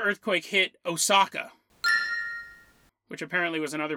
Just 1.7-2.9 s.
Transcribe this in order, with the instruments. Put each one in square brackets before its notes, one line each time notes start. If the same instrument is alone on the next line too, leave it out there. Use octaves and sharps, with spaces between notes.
[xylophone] F6 A6 A#6